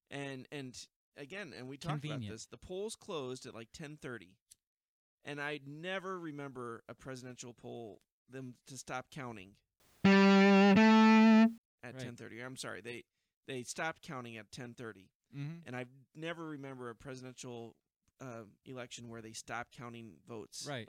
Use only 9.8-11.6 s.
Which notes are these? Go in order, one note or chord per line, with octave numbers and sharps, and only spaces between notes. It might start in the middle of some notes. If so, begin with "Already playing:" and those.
G3
A3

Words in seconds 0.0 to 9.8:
And and again, and we talked about this. The polls closed at like ten thirty, and I never remember a presidential poll them to stop counting